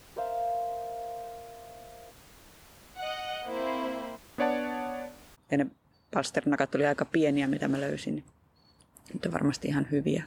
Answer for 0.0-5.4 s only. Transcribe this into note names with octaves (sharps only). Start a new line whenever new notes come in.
A#4 C5 E5 F5
D#5 F#5
A#3 C4 E4 C5
B3 D4 C#5 D5 F#5 A5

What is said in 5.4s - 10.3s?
Ja ne palsternakat oli aika pieniä, mitä mä löysin. Mutta varmasti ihan hyviä.